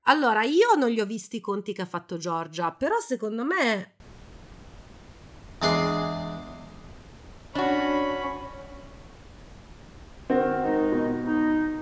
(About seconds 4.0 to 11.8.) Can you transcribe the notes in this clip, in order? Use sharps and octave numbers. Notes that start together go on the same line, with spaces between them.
E2 G#3 D4 G#4 C6
C#4 D4 F#4 B5
D#3 C4 F#4
D#3 G#3 D#4
B2
D#4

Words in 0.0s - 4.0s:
Allora, io non li ho visti i conti che ha fatto Giorgia, però secondo me